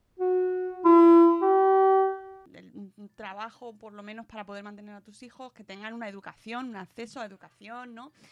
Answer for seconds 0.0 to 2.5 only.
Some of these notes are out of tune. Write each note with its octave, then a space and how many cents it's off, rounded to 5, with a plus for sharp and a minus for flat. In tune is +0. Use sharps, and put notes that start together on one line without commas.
F#4 -15
E4 +40
G4 -35